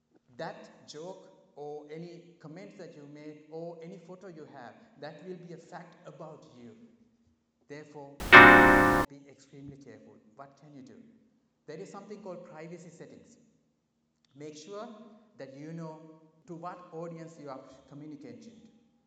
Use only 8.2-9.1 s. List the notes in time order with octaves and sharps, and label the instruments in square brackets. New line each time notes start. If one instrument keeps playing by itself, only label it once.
[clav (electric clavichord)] A#2 G3 C4 D4 D#4 F#4